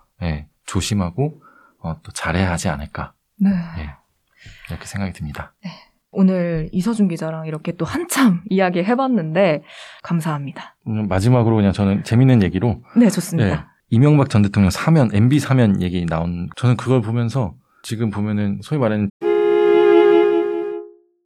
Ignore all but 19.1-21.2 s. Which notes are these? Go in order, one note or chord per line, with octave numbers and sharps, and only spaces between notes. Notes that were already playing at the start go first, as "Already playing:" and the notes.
F4 G#4